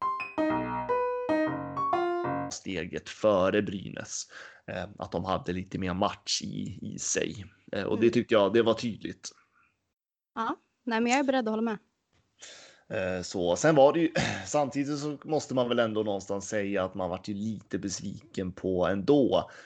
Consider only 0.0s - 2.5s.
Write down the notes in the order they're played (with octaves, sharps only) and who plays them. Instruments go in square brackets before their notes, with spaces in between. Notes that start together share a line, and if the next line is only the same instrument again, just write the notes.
[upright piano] C6
D#7
D#4
B1
B4
D#4
F#1
C#6
F4
F#1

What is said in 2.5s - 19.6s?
steget före Brynäs. Eh, Att de hade lite mer match i, i sig. Och det Mm. tyckte jag, det var tydligt. Ja, nej men jag är beredd att hålla med. Eh, Så sen var det ju samtidigt så måste man väl ändå någonstans säga att man vart ju lite besviken på ändå.